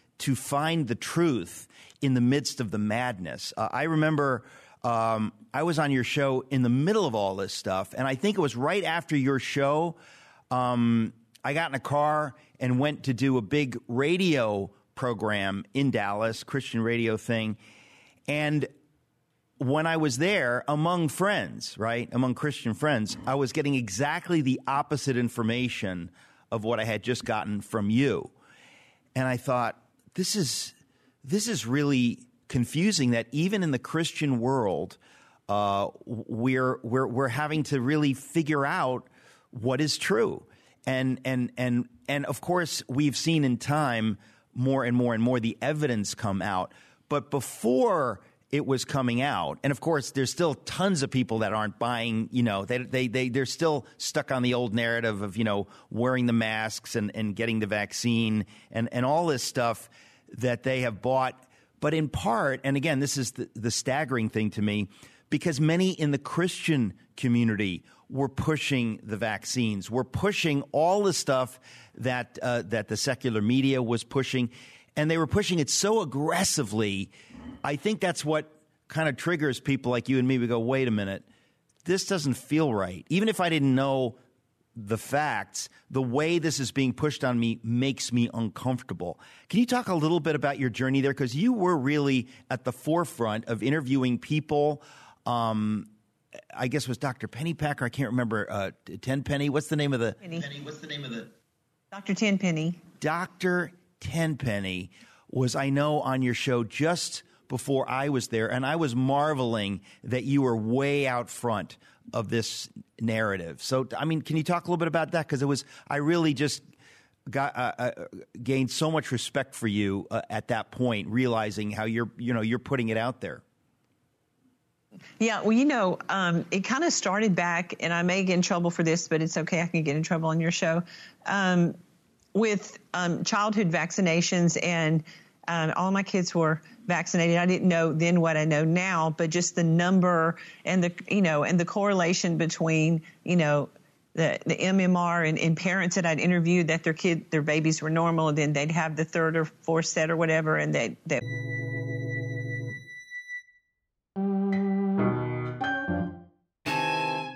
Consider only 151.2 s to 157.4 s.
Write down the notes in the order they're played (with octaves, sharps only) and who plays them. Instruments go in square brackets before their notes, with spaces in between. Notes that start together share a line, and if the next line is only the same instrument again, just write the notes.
[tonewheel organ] A#2 C#3 E3 [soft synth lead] B6
[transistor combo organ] G3
[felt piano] B6
D#2 B2
[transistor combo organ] C#4 [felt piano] G5 G6
[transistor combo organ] F2 F3 D4
[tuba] C3 [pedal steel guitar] D#3 E3 C4 [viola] G#5 [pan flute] A5